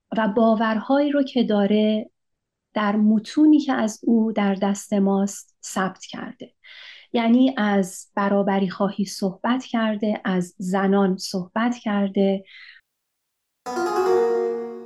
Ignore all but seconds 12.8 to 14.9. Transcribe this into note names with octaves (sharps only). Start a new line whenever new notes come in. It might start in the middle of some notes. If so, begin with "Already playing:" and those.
B3
F4
G#4
F#4
A#3